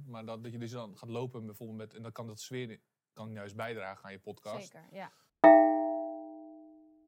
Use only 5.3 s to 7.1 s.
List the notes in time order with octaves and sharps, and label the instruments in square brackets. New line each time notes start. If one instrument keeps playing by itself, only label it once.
[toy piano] D#4 G#4 E5 F5 G5 A#5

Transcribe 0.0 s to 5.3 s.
Maar dat, dat je dus dan gaat lopen bijvoorbeeld met, en dan kan dat sfeer kan juist bijdragen aan je podcast. zeker. Ja.